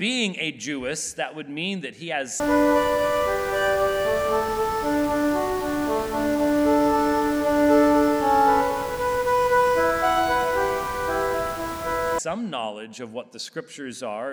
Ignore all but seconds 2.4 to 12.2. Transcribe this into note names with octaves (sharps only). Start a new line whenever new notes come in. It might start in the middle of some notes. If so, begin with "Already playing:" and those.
Already playing: D4
B4
D5
B4
G4
D5
D5
A3
A4
A4
D4
D4
F#4
D4
A3
D4
D4
A4
D4
D4
D4
A4
A4
C#4
B4
B4
B4
B4
B4
E4
F#5
B4
G4
B4
E4
E4
E4
B4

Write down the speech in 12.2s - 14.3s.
some knowledge of what the scriptures are,